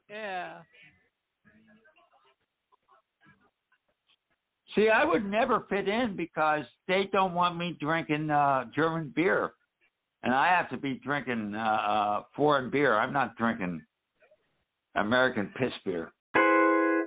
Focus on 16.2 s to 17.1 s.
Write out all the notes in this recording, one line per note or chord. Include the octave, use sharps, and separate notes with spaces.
E4 G#4 B4 C5 F#5